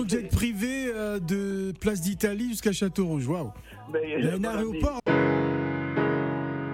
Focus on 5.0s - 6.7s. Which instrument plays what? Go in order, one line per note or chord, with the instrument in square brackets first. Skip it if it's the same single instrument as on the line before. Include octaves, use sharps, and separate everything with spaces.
[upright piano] F#2 C#3 E3 G#3 B4
F#2 C#3 E3 G#3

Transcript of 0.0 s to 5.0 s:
privé. jet privé euh, de Place d'Italie jusqu'à Château Rouge. Waouh Mais, Il y a un aéroport